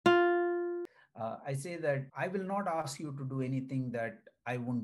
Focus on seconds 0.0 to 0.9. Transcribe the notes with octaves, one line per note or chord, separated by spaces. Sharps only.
F4